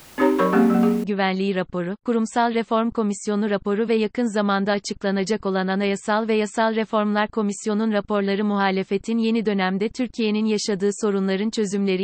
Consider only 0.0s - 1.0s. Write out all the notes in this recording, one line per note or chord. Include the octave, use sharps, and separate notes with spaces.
C4 D#4 G4 C#5 A#5
F#3 A#4 C#5 B5 C#6
G#3 A#3 C4 C#4 G4 G#4
F#3 A#3
G#4